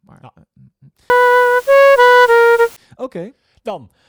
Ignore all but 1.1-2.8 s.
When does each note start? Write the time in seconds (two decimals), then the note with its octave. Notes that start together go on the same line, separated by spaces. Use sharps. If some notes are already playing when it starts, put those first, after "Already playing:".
Already playing: B4
1.67 C#5
1.97 B4
2.28 A#4
2.58 A#4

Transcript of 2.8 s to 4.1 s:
oké, Dan,